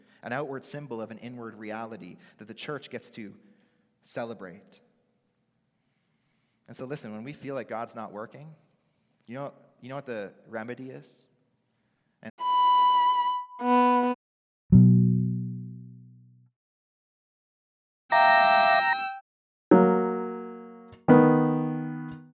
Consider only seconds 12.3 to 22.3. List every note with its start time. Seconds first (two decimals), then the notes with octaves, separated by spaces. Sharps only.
12.43 B5
13.62 B3
14.72 B2 F#3
18.12 E5 F5 G5 A#5 D6 E6
19.71 F#3 A#3
21.08 D#3 B3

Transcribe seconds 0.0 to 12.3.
an outward symbol of an inward reality that the church gets to celebrate. And so, listen, when we feel like God's not working, you know, you know what the remedy is? And